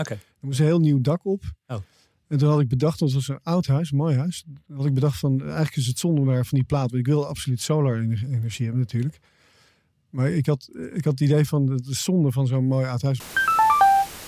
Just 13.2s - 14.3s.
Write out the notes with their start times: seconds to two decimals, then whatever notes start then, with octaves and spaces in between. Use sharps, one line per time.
13.37 G6
13.48 E6
13.59 A5
13.70 D6
13.81 G5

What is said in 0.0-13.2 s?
Oké. Er moest een heel nieuw dak op. Oh. En toen had ik bedacht, dat was een oud huis, een mooi huis. Had ik bedacht van, eigenlijk is het zonde om daar van die plaat. Ik wil absoluut solar energie hebben natuurlijk. Maar ik had, ik had het idee van, de zonde van zo'n mooi oud huis